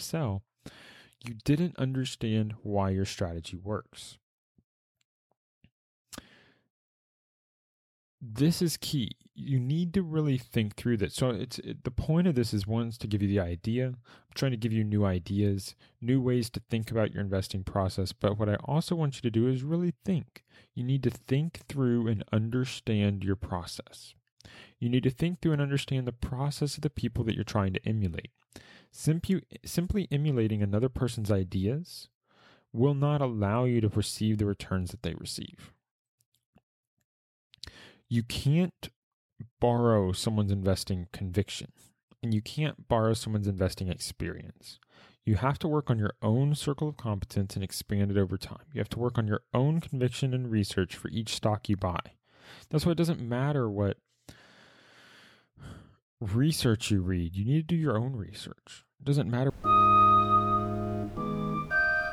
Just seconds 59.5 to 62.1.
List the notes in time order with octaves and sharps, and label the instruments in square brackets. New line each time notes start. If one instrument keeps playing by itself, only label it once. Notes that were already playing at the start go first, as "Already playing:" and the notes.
[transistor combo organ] G#2 D#4 F4 [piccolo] D#6
[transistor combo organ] D#3 G#3 B3 [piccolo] D6
[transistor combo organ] D#5 F5 D6 [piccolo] G6